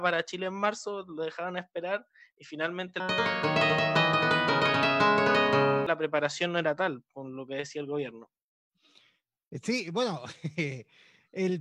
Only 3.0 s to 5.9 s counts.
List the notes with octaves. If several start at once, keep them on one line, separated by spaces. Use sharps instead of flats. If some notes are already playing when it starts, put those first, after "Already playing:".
Already playing: F#3
D#5
A#3
C#5
D#3 C#5
E5
D#5
D#3
E5
E3 D#5
D#5
B3
B4
C#3 A#4
C#5 D#5
C#3
E5
G#3 E5
C#5
B3
D#5
C#3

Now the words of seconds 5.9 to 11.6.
la preparación no era tal, con lo que decía el gobierno. Eh, sí, bueno, el